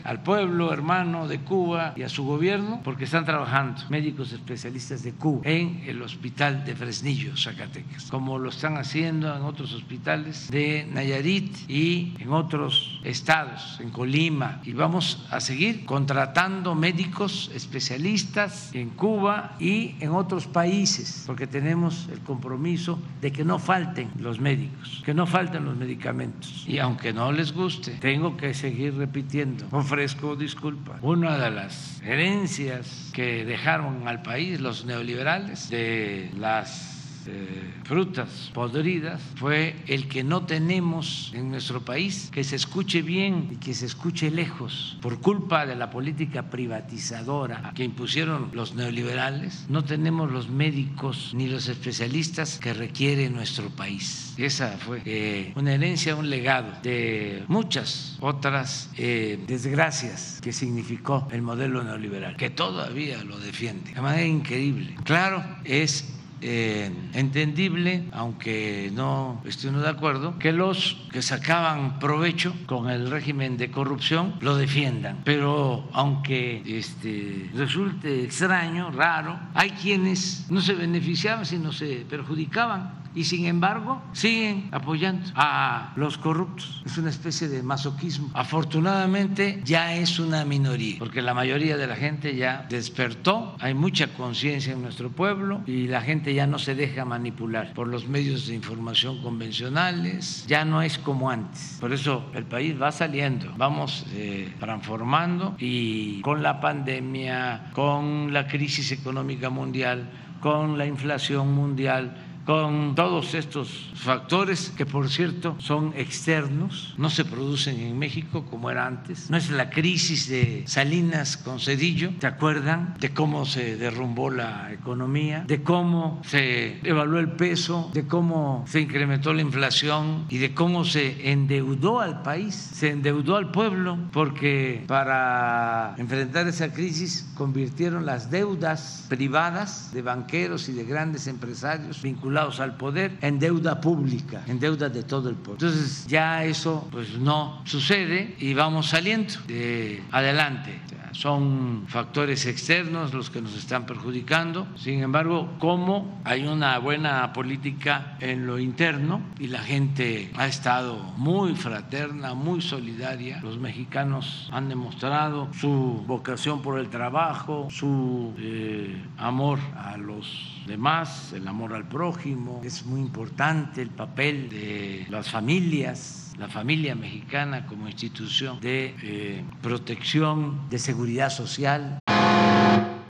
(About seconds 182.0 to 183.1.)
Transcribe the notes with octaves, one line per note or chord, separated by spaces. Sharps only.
G#2 B2 F#3 B3 F4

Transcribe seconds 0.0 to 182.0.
al pueblo hermano de Cuba y a su gobierno porque están trabajando médicos especialistas de Cuba en el hospital de Fresnillo, Zacatecas, como lo están haciendo en otros hospitales de Nayarit y en otros estados, en Colima, y vamos a seguir contratando médicos especialistas en Cuba y en otros países, porque tenemos el compromiso de que no falten los médicos, que no falten los medicamentos. Y aunque no les guste, tengo que seguir repitiendo, ofrezco disculpas. Una de las herencias que dejaron al país los neoliberales de las eh, frutas podridas fue el que no tenemos en nuestro país que se escuche bien y que se escuche lejos por culpa de la política privatizadora que impusieron los neoliberales. No tenemos los médicos ni los especialistas que requiere nuestro país. Esa fue eh, una herencia, un legado de muchas otras eh, desgracias que significó el modelo neoliberal, que todavía lo defiende de manera increíble. Claro, es eh, entendible, aunque no esté uno de acuerdo, que los que sacaban provecho con el régimen de corrupción lo defiendan. Pero aunque este, resulte extraño, raro, hay quienes no se beneficiaban, sino se perjudicaban y sin embargo siguen apoyando a los corruptos. Es una especie de masoquismo. Afortunadamente ya es una minoría, porque la mayoría de la gente ya despertó, hay mucha conciencia en nuestro pueblo y la gente ya no se deja manipular por los medios de información convencionales, ya no es como antes. Por eso el país va saliendo, vamos eh, transformando y con la pandemia, con la crisis económica mundial, con la inflación mundial, con todos estos factores que por cierto son externos, no se producen en México como era antes. No es la crisis de Salinas con Cedillo, ¿te acuerdan? De cómo se derrumbó la economía, de cómo se evaluó el peso, de cómo se incrementó la inflación y de cómo se endeudó al país, se endeudó al pueblo, porque para enfrentar esa crisis convirtieron las deudas privadas de banqueros y de grandes empresarios vinculados al poder en deuda pública, en deuda de todo el pueblo. Entonces ya eso pues no sucede y vamos saliendo de adelante son factores externos los que nos están perjudicando. Sin embargo, como hay una buena política en lo interno y la gente ha estado muy fraterna, muy solidaria, los mexicanos han demostrado su vocación por el trabajo, su eh, amor a los demás, el amor al prójimo, es muy importante el papel de las familias la familia mexicana como institución de eh, protección, de seguridad social.